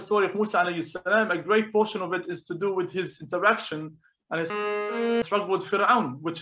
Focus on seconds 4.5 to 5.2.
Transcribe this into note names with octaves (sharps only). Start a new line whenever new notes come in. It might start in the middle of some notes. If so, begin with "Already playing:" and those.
Already playing: G#3
A#3